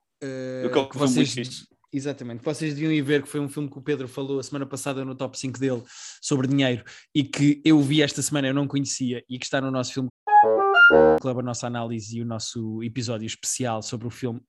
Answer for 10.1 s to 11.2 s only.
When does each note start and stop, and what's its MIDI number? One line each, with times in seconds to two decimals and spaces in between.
10.27 10.39 80
10.43 10.55 45
10.58 10.74 67
10.74 10.86 89
10.91 11.14 39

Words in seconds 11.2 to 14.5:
club, a nossa análise e o nosso episódio especial sobre o filme.